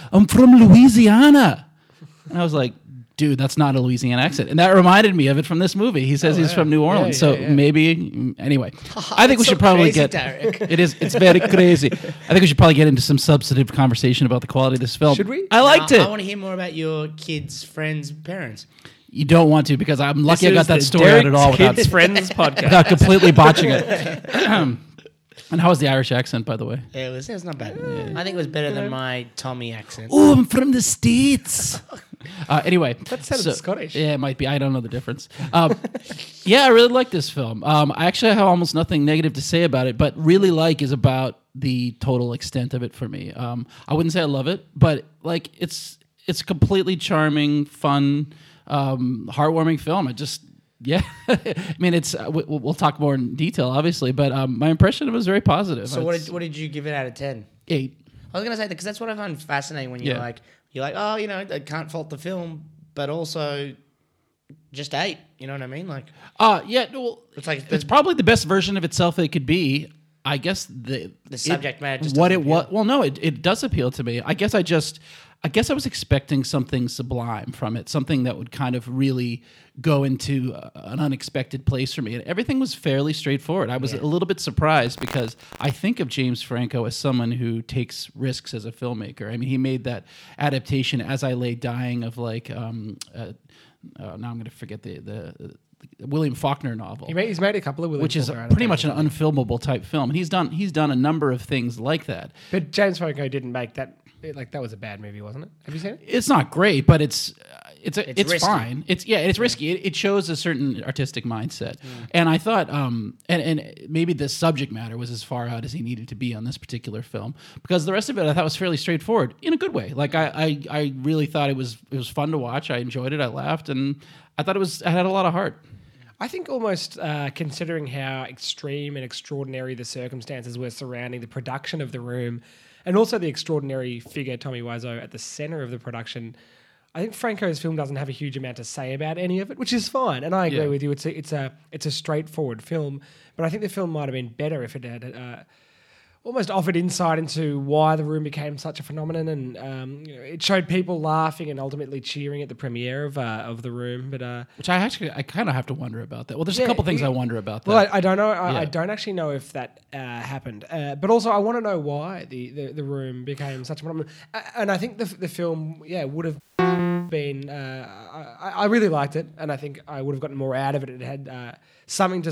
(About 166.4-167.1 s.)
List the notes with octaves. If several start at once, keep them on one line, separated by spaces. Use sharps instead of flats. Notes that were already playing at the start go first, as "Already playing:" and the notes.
F3 F#4
F3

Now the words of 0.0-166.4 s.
I'm from Louisiana." And I was like, "Dude, that's not a Louisiana accent." And that reminded me of it from this movie. He says oh, he's from New Orleans, Oh, yeah, so yeah. maybe, anyway. I think we so should probably crazy, get. Derek. It is. It's very crazy. I think we should probably get into some substantive conversation about the quality of this film. Should we? I liked I, it. I want to hear more about your kids, friends, parents. you don't want to because I'm lucky I got that the story out at all Derek's without, Kids Friends podcast. without completely botching it. and how was the Irish accent, by the way? It was, it was not bad. I think it was better than my Tommy accent. Oh, I'm from the States. uh, anyway. That sounded Scottish. Yeah, it might be. I don't know the difference. Um, yeah, I really like this film. Um, I actually have almost nothing negative to say about it, but really like is about the total extent of it for me. Um, I wouldn't say I love it, but like it's it's completely charming, fun, um, heartwarming film. It just yeah, I mean, it's. Uh, we, we'll talk more in detail, obviously, but um, my impression of it was very positive. So what It's did, what did you give it out of 10? eight? I was gonna say that because that's what I find fascinating when you're Yeah. like you're like oh you know I can't fault the film but also just eight you know what I mean like Uh yeah, well, It's like it's probably the best version of itself it could be. I guess the The subject matter just what it doesn't was. Well, no, it, it does appeal to me. I guess I just, I guess I was expecting something sublime from it, something that would kind of really go into uh, an unexpected place for me. And everything was fairly straightforward. I was a little bit surprised because I think of James Franco as someone who takes risks as a filmmaker. I mean, he made that adaptation as I lay dying of like. Um, uh, uh, now I'm going to forget the the William Faulkner novel He made, he's made a couple of William which is Faulkner pretty much an unfilmable type film. And he's done he's done a number of things like that. But James Franco didn't make that. Like that was a bad movie, wasn't it? Have you seen it? It's not great, but it's uh, it's a, it's, It's fine. It's yeah, it's risky. It, it shows a certain artistic mindset. And I thought um and and maybe the subject matter was as far out as he needed to be on this particular film because the rest of it I thought was fairly straightforward in a good way. Like I I, I really thought it was it was fun to watch. I enjoyed it. I laughed and I thought it was I had a lot of heart. I think almost uh, considering how extreme and extraordinary the circumstances were surrounding the production of The Room, and also the extraordinary figure Tommy Wiseau at the center of the production. I think Franco's film doesn't have a huge amount to say about any of it, which is fine. And I agree Yeah. with you. It's a it's a it's a straightforward film, but I think the film might have been better if it had. Uh, almost offered insight into why the room became such a phenomenon, and um, you know, it showed people laughing and ultimately cheering at the premiere of uh, of the room. But uh, Which I actually I kind of have to wonder about that. Well, there's Yeah, a couple things I wonder about that. well, I, I don't know. I, I don't actually know if that uh, happened. Uh, but also, I want to know why the, the, the room became such a phenomenon. And I think the, the film, yeah, would have